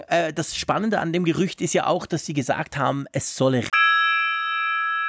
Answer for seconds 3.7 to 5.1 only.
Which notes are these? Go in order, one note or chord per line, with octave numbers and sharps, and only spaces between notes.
D#6 E6 G#6 D7 E7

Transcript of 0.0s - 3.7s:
Äh, das Spannende an dem Gerücht ist ja auch, dass sie gesagt haben, es solle